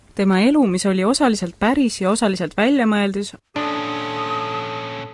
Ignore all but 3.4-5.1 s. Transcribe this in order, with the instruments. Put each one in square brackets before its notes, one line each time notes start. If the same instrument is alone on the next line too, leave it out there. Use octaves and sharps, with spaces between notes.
[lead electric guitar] A#2 C#4 [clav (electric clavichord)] D4 [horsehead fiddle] A4 [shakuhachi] D#6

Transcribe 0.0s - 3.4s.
tema elu, mis oli osaliselt päris ja osaliselt väljamõeldis,